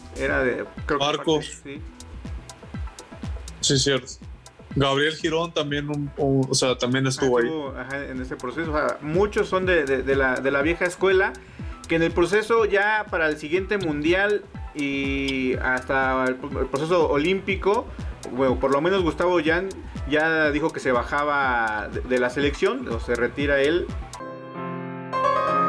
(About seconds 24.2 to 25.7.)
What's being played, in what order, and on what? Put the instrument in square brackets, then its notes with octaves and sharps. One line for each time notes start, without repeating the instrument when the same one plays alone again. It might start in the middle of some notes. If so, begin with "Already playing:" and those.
Already playing: [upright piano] C3 E3 C5 C6
C3 F3
C5 C6
C#5 C#6
D#5 D#6
C#3 F3 D#5 D#6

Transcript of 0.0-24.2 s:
era de. creo que Marco. parte, sí. Sí, cierto. Gabriel Girón también, un- un- o sea, también estuvo ahí. ajá, en ese proceso. O sea, muchos son de, de- de la, de la vieja escuela. Que en el proceso ya para el siguiente mundial y hasta el, proceso olímpico, bueno, por lo menos Gustavo Yan ya dijo que se bajaba de, de la selección, o se retira él.